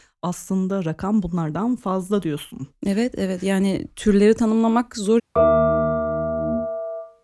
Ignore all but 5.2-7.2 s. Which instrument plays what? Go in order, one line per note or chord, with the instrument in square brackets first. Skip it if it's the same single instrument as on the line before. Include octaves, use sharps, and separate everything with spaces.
[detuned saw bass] D#2 [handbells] A#4 E5 D6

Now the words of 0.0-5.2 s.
aslında rakam bunlardan fazla diyorsun. Evet evet yani türleri tanımlamak zor